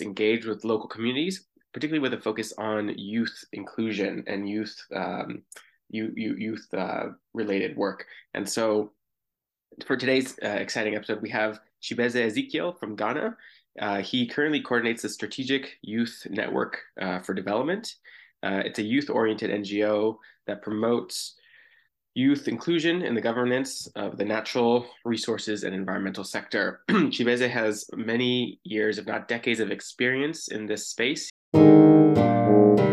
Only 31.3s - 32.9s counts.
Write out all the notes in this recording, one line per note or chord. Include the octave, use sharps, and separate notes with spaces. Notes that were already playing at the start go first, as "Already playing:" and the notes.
D3 D#3 G#3 D#4 G4
A#2 G3 D4 G4
G#2
C3 D#3 G3